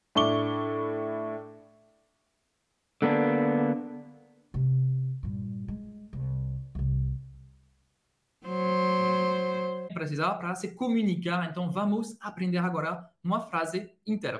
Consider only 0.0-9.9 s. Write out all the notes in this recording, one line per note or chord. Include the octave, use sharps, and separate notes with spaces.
A2 D4 E4 C#6 D6 G7
D3 A#3 B3 D4
C3 C#4
G2 A#2
G#3
C2
C2 C3
F#3 C5